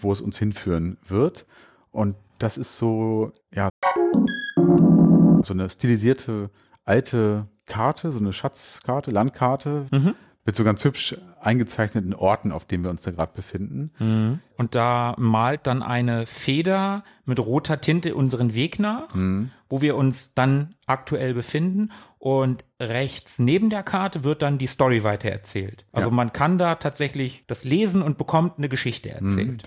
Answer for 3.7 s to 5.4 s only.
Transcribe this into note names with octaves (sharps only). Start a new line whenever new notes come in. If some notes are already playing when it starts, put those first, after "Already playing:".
C#5 F#5 G5 A#5 B5 C#6
F4 G#4
F#3 G#3 A#3 B3 C#4
G#6
D#3 F3 C#4 D4 F4
E3 F3 G#3 B3 D4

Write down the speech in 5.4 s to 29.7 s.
so eine stilisierte alte Karte, so eine Schatzkarte, Landkarte, mhm mit so ganz hübsch eingezeichneten Orten, auf denen wir uns da gerade befinden. Mhm. Und da malt dann eine Feder mit roter Tinte unseren Weg nach, mhm. wo wir uns dann aktuell befinden. Und rechts neben der Karte wird dann die Story weitererzählt. Also ja. man kann da tatsächlich das lesen und bekommt eine Geschichte mhm. erzählt.